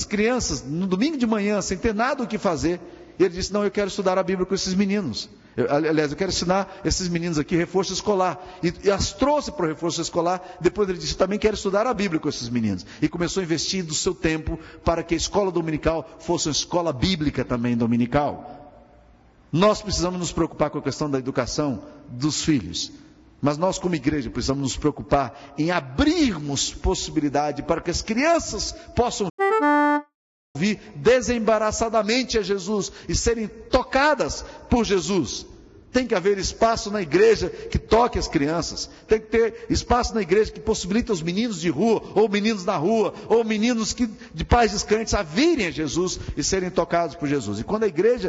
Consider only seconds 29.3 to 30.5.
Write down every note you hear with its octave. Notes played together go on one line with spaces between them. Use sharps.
G4
A4
D4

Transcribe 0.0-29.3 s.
crianças no domingo de manhã sem ter nada o que fazer. E ele disse: Não, eu quero estudar a Bíblia com esses meninos. Eu, aliás, eu quero ensinar esses meninos aqui reforço escolar. E, e as trouxe para o reforço escolar. Depois ele disse: Também quero estudar a Bíblia com esses meninos. E começou a investir do seu tempo para que a escola dominical fosse uma escola bíblica também dominical. Nós precisamos nos preocupar com a questão da educação dos filhos. Mas nós, como igreja, precisamos nos preocupar em abrirmos possibilidade para que as crianças possam